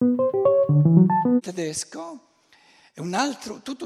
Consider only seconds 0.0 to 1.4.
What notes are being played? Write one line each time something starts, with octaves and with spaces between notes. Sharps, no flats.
B3
C5
G4
C#5
D3
E3
F#3
A5
B3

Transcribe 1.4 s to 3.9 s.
tedesco un altro, tutto